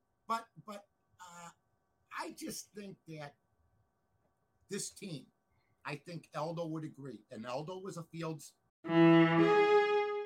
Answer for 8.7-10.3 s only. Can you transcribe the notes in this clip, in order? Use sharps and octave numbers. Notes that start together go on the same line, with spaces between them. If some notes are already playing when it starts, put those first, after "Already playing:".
E3
G#4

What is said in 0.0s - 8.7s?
but but uh, I just think that this team I think Eldo would agree. And Eldo was a Fields.